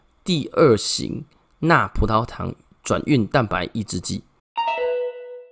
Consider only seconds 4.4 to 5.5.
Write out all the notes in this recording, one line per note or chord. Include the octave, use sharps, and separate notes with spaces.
A#5
E5
B4